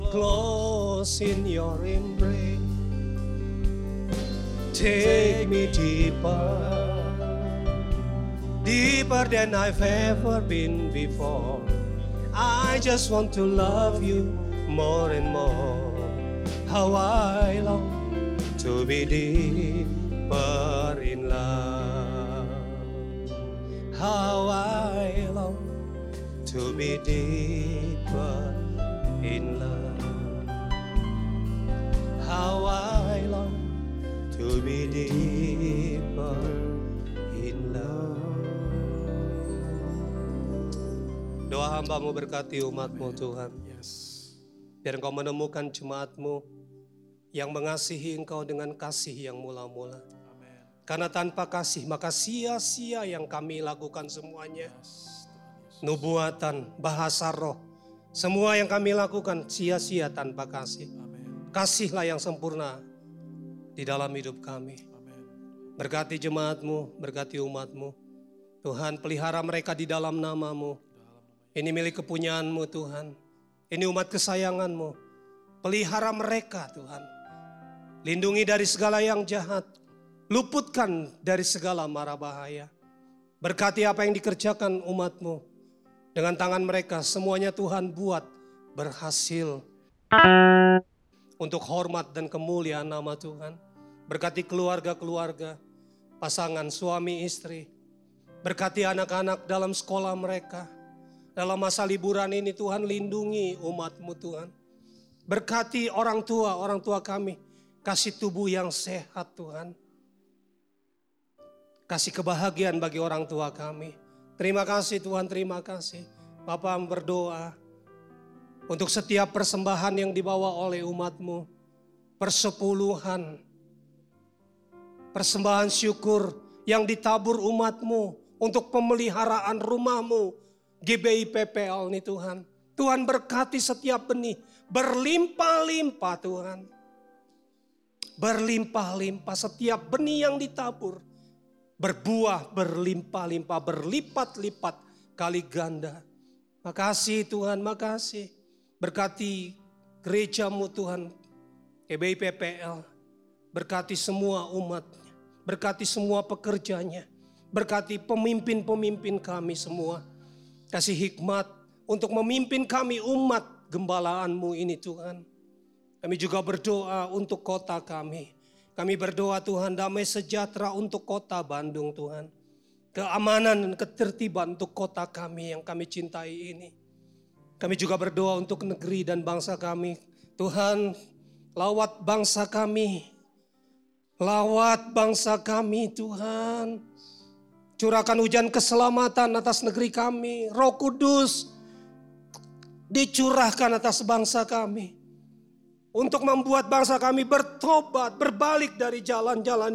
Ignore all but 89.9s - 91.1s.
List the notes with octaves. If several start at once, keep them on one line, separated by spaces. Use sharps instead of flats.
A3
E4
F#3